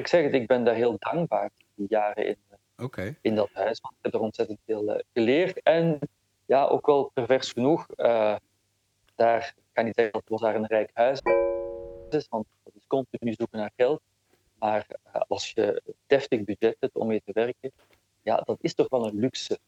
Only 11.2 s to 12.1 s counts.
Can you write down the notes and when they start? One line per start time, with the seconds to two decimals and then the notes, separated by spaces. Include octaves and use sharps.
11.26 F4 A#4 C#5 G#5